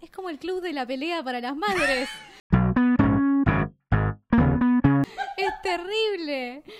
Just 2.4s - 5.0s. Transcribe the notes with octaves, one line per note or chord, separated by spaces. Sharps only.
B1 B2 F#3
B3
A#1 G#2 C#4
G#1 F#2 C#3
G#1 G#2
A#3
F1 D#2 C#3 B3
B3
C#3 C#4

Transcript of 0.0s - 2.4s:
Es como el club de la pelea para las madres.